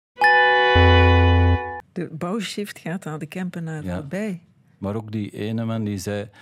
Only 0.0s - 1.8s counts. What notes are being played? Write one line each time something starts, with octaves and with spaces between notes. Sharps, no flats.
F#4 B4 G#5 A6
F2